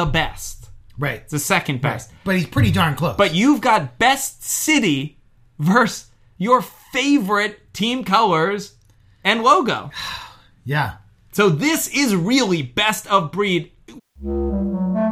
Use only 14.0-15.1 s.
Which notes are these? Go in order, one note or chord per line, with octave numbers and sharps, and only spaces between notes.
C#2
G3
F#3
A3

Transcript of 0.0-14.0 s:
best. Right. It's the second best. But he's pretty darn close. But you've got best city versus your favorite team colors and logo. yeah. So this is really best of breed,